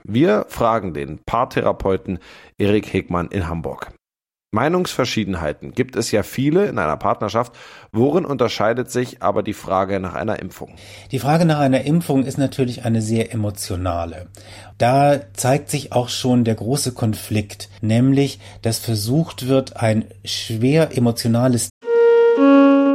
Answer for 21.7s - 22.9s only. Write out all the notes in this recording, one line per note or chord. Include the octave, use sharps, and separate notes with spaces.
A#4
C#4